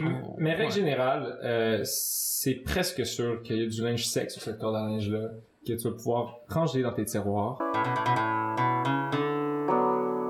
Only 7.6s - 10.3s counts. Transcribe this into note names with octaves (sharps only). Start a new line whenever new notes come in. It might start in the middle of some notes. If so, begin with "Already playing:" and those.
Already playing: C#4 E4 B4 D5
A2
B2
A2
B2
A2
B2
C#3
D3
F#3 B3 D4